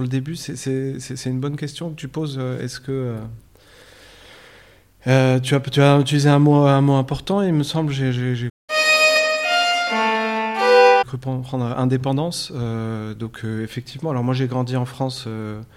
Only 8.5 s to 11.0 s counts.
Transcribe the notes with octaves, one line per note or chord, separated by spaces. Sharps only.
D#5 D#7
F5
A3
G4 B4